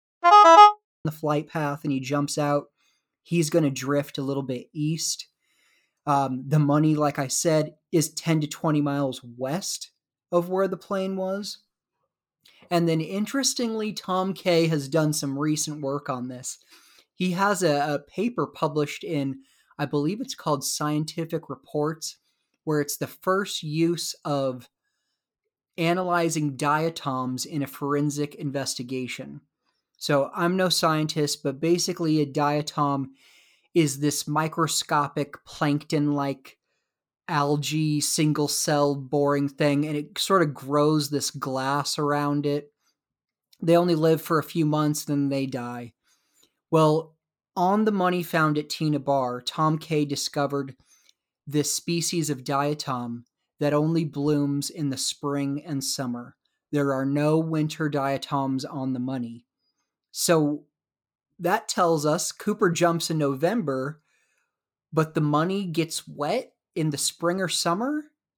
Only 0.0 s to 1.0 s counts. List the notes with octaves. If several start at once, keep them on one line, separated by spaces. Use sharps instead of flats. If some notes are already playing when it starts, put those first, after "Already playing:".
F4
G#4
E4
G#4